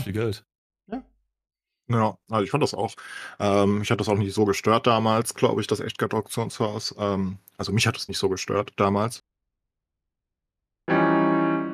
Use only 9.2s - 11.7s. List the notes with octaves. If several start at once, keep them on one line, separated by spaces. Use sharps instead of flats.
E3 F3 G3 C#4 D#4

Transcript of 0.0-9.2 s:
viel Geld. Ja, also ich fand das auch. Ähm, ich hatte das auch nicht so gestört damals, glaube ich, das Echtgeld-Auktionshaus. Ähm, also mich hat es nicht so gestört damals.